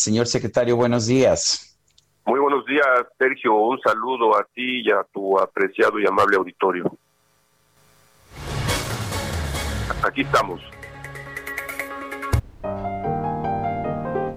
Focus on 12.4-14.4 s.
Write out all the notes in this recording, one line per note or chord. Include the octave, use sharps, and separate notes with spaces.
G2 D#5
F5
D#3 A#3 G5
G#5
G2 G5
F5
D#3 A#3 D#5
C5
G4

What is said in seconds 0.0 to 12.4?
Señor secretario, buenos días. Muy buenos días, Sergio. Un saludo a ti y a tu apreciado y amable auditorio. Aquí estamos.